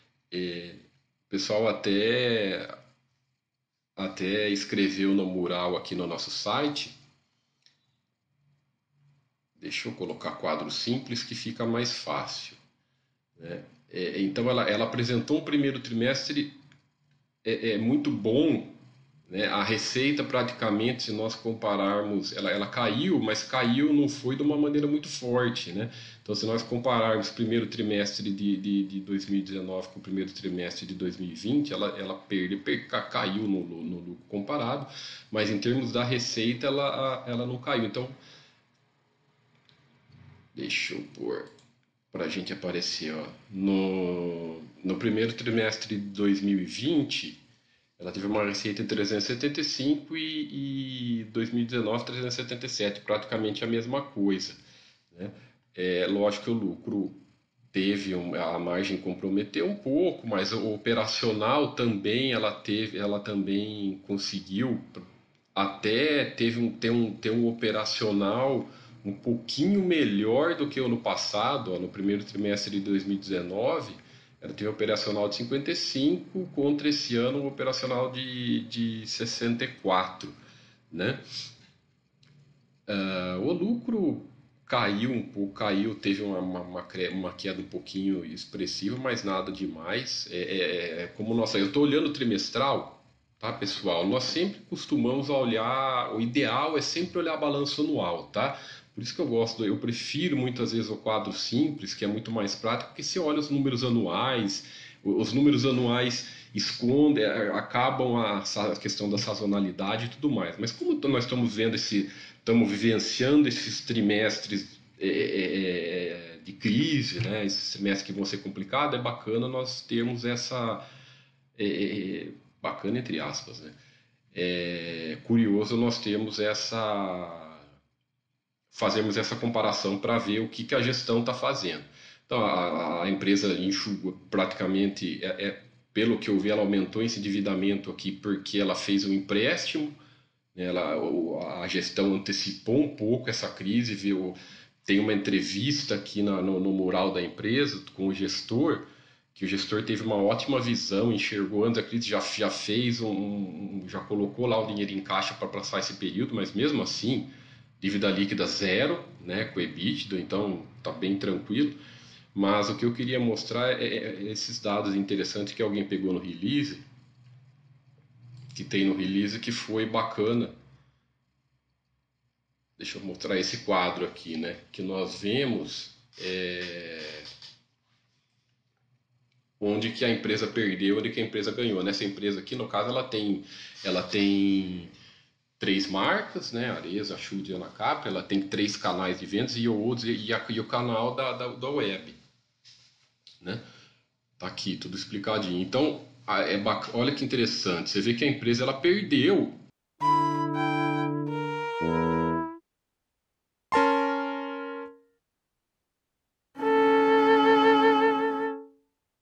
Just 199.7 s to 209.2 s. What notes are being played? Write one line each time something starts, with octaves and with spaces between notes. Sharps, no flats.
D3 E4 B5
G5
A#4
E2 E4
C#4 A#4 A5 C6
C#4 A4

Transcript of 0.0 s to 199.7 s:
É, o pessoal até, até escreveu no mural aqui no nosso site Deixa eu colocar quadro simples que fica mais fácil. Né? É, então ela, ela apresentou um primeiro trimestre é, é muito bom. Né? A receita praticamente, se nós compararmos, ela, ela caiu, mas caiu não foi de uma maneira muito forte. Né? Então se nós compararmos o primeiro trimestre de, de, de 2019 com o primeiro trimestre de 2020, ela, ela perde, per, caiu no, no, no lucro comparado, mas em termos da receita ela, ela não caiu. Então Deixa eu pôr para a gente aparecer. Ó. No, no primeiro trimestre de 2020, ela teve uma receita de 375 e, e 2019 377, praticamente a mesma coisa. Né? É lógico que o lucro teve um, a margem comprometeu um pouco, mas o operacional também ela teve, ela também conseguiu até teve um ter um ter um operacional um pouquinho melhor do que o ano passado, ó, no primeiro trimestre de 2019, ela teve um operacional de 55 contra esse ano um operacional de, de 64, né? Uh, o lucro caiu um pouco, caiu, teve uma, uma, uma, queda um pouquinho expressiva, mas nada demais. É, é, é como nossa, eu estou olhando o trimestral, tá, pessoal? Nós sempre costumamos olhar, o ideal é sempre olhar balanço anual, tá? Por isso que eu gosto, eu prefiro muitas vezes o quadro simples, que é muito mais prático, porque você olha os números anuais, os números anuais escondem, é, acabam a, questão da sazonalidade e tudo mais. Mas como nós estamos vendo esse estamos vivenciando esses trimestres é, é, é, de crise, né, esses trimestres que vão ser complicados, é bacana nós termos essa. É, bacana entre aspas, né? É curioso nós temos essa. Fazemos essa comparação para ver o que, que a gestão está fazendo. Então, a, a, empresa enxugou praticamente, é, é, pelo que eu vi, ela aumentou esse endividamento aqui porque ela fez um empréstimo ela, a gestão antecipou um pouco essa crise, viu? Tem uma entrevista aqui na, no, no mural da empresa com o gestor, que o gestor teve uma ótima visão, enxergou antes da crise, já, já fez um, um já colocou lá o dinheiro em caixa para passar esse período, mas mesmo assim, dívida líquida zero, né, com EBITDA, então tá bem tranquilo. Mas o que eu queria mostrar é, é esses dados interessantes que alguém pegou no release, que tem no release que foi bacana. Deixa eu mostrar esse quadro aqui, né? Que nós vemos é... onde que a empresa perdeu, onde que a empresa ganhou. Nessa empresa aqui, no caso, ela tem, ela tem três marcas, né? Areza, Schuld e Anacap. Ela tem três canais de vendas e o, e, a, e o canal da, da, da web, né? Tá aqui tudo explicadinho. Então, é olha que interessante, você vê que a empresa ela perdeu